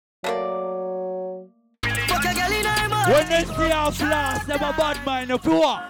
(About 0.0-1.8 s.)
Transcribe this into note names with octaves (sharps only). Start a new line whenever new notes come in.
F#3 A3 A#3 D5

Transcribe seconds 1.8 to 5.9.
Fuck a girl in her. When they see our flash, them a bad mind if you are.